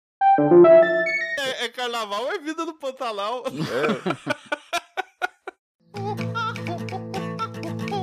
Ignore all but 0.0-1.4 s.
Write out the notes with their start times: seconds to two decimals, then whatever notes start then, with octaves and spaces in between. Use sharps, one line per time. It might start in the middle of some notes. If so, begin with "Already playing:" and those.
0.21 G5
0.38 D3
0.51 F3
0.64 E5
0.82 A6
1.06 C#7
1.21 A#6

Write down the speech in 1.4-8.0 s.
é, é carnaval ou é vida do Pantanal?